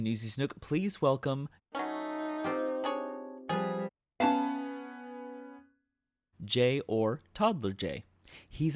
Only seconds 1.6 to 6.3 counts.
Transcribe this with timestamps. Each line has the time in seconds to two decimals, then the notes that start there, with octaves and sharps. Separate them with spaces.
1.75 F#3 A3 C#4 D#4
2.44 C4 F4 G4
2.84 D4 G#4 C#5
3.49 F3 G3 G#4 B4
4.20 B3 C#4 F5 A5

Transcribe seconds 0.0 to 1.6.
Newsie's Nook, please welcome